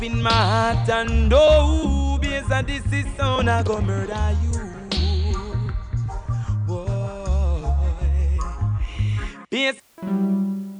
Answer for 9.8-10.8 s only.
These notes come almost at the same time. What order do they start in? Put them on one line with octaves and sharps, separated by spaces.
E4 F#3 G3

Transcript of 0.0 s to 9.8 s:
in my heart and oh, because this is sound I go murder you. Because